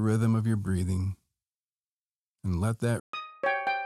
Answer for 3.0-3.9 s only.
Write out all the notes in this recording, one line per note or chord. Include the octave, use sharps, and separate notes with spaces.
D#6
C#5 G5
G5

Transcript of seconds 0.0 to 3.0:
rhythm of your breathing and let that